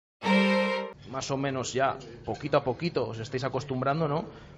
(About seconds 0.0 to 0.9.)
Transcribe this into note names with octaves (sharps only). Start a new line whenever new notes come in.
G3 A4 A#4 C5